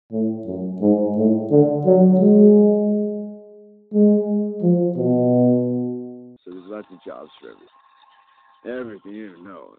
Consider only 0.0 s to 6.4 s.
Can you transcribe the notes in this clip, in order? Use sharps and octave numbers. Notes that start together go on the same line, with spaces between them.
A2
F#2
G#2
A2
D3
F#3
G#3
G#3
F3
B2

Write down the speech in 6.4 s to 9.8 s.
So there's lots of jobs for everything. Everything you know.